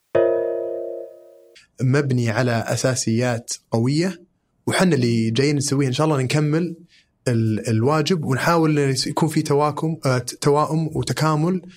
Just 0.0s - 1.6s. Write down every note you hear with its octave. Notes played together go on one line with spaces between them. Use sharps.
F4 A#4 C5 C#5 D#5 E5